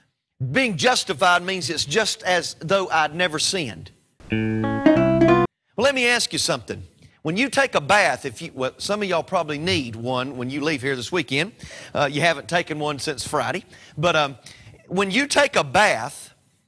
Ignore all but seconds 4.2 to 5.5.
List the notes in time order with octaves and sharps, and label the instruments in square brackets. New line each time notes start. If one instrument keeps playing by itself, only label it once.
[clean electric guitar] A2
C#4
[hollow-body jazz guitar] D#4
[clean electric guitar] C2 [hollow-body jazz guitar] E4
[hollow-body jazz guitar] E4
[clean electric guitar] B3 [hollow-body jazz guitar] F4